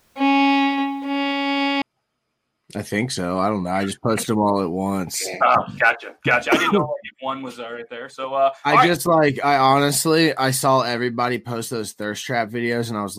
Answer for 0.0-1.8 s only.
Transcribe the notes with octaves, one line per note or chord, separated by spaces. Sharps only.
C#4
C#4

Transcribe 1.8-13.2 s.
I think so. I don't know. I just posted them all at once. Oh, gotcha, gotcha. I didn't know if one was right there. So uh, I all right. just like I honestly I saw everybody post those thirst trap videos and I was